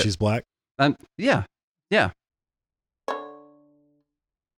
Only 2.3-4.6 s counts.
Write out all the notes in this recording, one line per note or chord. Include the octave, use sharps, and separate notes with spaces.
D3 C#5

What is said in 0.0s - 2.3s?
she's black? Um, yeah, yeah.